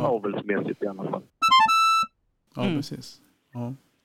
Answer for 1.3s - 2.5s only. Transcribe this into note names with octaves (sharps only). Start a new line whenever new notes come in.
E6
C6
A5
E6